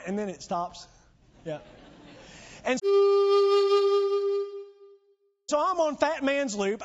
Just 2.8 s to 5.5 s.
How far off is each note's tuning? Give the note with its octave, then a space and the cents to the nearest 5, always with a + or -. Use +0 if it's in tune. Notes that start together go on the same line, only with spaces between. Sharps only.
G4 +35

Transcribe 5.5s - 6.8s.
so I'm on Fat Man's Loop,